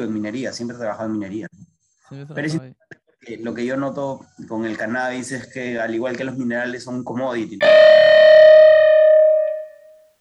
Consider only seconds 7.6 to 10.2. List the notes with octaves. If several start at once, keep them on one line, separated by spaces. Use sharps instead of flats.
D5 D#5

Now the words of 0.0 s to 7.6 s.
en minería. Siempre he trabajado en minería. Pero es lo que yo noto con el cannabis es que, al igual que los minerales, son un commodity,